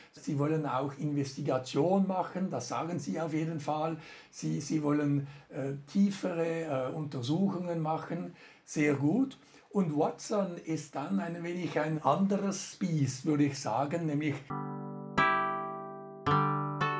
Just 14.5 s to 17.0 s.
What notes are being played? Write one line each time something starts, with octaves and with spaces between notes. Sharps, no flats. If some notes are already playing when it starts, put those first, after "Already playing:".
Already playing: D3 G3 B3
E4 G4
D3 G3
F#4 A4